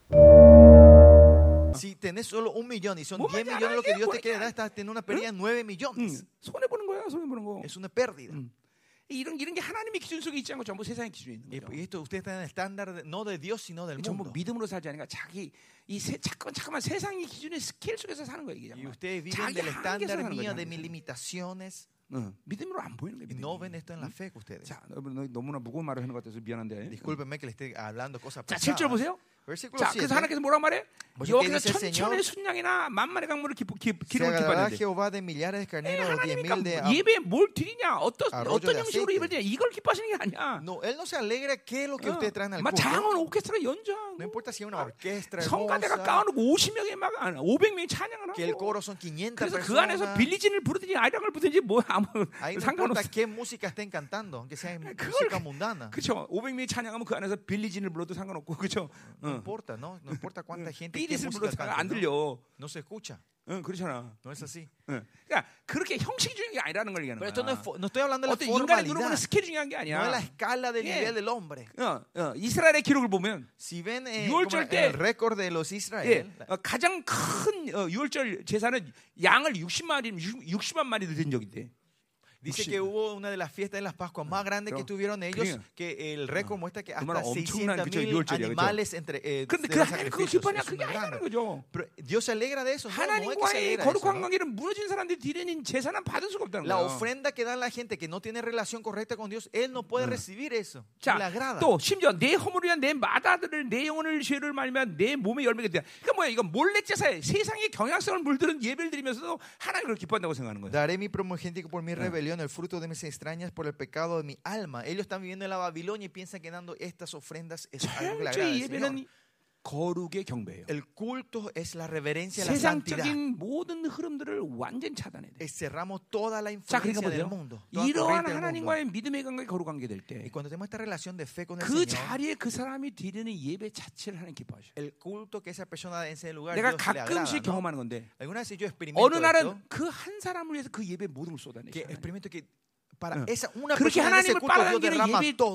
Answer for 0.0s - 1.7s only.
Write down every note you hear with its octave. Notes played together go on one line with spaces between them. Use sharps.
D#2 D5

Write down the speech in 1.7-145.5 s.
Si tenés solo un millón y son 뭐 10 말인지 millones lo que 알아야 Dios te 돼, quiere 뭐야. dar, estás teniendo una pérdida de 9 응, millones. 손해 보는 거야, 손해 보는 거. Es una pérdida. 이런 이런 게 하나님의 기준 속에 있지 않고 전부 세상의 기준에 있는 Y 거죠. y esto usted está en el estándar de- no de Dios, sino del 전부 mundo. 믿음으로 살지 않으니까 자기 이 세, 잠깐만 잠깐만 세상의 기준의 스케일 속에서 사는 거야 이게. Y 정말. ustedes viven 자기 del 한계에서 estándar 사는 mío, 거야. de mis limitaciones. 응, 믿음으로 안 보이는 믿음이. no ven esto en la fe que ustedes. 자, 여러분 너- 너무나 무거운 말을 하는 것 같아서 미안한데. Discúlpenme que le esté hablando cosas 자, 7절 pesadas. 보세요. 자, 7. 그래서 하나님께서 뭐라 말해? 여기서 천천의? 순양이나 만만의 강물을 기, 기, 기름을 de diez 하나님이니까 예배에 뭘 드리냐 어떤 어떤 형식으로. 예배를 드리냐 이걸 기뻐하시는 게 아니야. No, él no se alegra qué es lo que 어, ustedes traen al 막 culto. 장원 오케스트라 연주하고 No importa si una orquesta 성가대가 까놓고 50명이 막 500명이 찬양을 que el 하고 coro son 500 그래서 그 안에서 personas. 빌리진을 부르든지 아이랑을 부르든지 뭐 아무 no 상관없어. importa qué música estén cantando, aunque sea 그걸 música mundana. 그렇죠. 500명이 찬양하면 그 안에서 빌리진을 불러도 상관없고 그렇죠. No importa, ¿no? No importa cuánta gente música 불러도 안 ¿no? 들려. No se escucha. 응, 그렇잖아. No es así. 응. 그러니까 그렇게 형식 중요한 게 아니라는 걸 얘기하는 Pero esto no, 거야. no estoy hablando de la 어떤 인간의 눈으로 보는 formalidad. 스케일이 중요한 게 No es la 아니야. escala del nivel del hombre. 어, 어, 이스라엘의 기록을 보면 Si ven eh, 유월절 como 때- el récord de los 예, Israel, 어, 가장 큰 어, 유월절 제사는 양을 60마리, 60만 마리 드린 적이 있대. dice 혹시- que hubo una de las fiestas de las Pascuas más grandes que 그럼- tuvieron ellos, 그러니까- que el récord muestra que 얼마나 hasta 엄청난 600 그쵸, mil 유월절이야, 그쵸? animales entre eh, 그런데 de 그 los 하나님 그거 sacrificios. 기뻐하냐? Es 그게 muy 아니라는 grande. 거죠. Pero Dios se alegra de eso. No, no es que se 하나님과의 alegra de eso, 거룩한 ¿no? 관계를 무너진 사람들이 드리는 제사는 받을 수가 없다는 La 거야. ofrenda que da la gente que no tiene relación correcta con Dios, él no puede recibir eso. No le 자, agrada. 또 심지어 내 허물을 위한 내 마다들을 내 영혼을 죄를 말면 내 몸의 열매가 된다. 그러니까 뭐야? 이건 몰래 제사에 세상의 경향성을 물들은 예배를 드리면서도 하나님 그걸 기뻐한다고 생각하는 거야. Daré mi primogénito por mi rebelión, El fruto de mis extrañas por el pecado de mi alma. Ellos están viviendo en la Babilonia y piensan que dando estas ofrendas es algo que le agrada. 거룩의 경배예요. El culto es la reverencia a la santidad. 모든 흐름들을 완전 차단해야 돼. Eh, Cerramos toda la 자, 그러니까 influencia del 보세요. mundo. 이러한 del. 하나님과의 믿음의 관계, 거룩 관계 될 Y 때, cuando tenemos esta relación de fe con el 그 Señor, 자리에 그 사람이 드리는 예배 자체를 하나님 기뻐하셔. el culto que esa persona en ese lugar, 내가 Dios le agrada. 가끔씩. 경험하는 건데, Alguna vez yo experimento 어느 날은 그 한 사람을 위해서 그 예배 모든 걸 쏟아내. que experimento que para 응. esa una 그렇게 persona en ese 하나님을 culto Dios 빨아당기는 derrama 예배 todo.